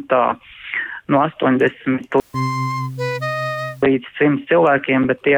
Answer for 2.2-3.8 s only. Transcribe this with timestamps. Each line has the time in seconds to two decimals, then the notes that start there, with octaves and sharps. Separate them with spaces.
2.34 C3 C6
2.98 B4
3.21 D#5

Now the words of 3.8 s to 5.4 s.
līdz 100 cilvēkiem, bet tie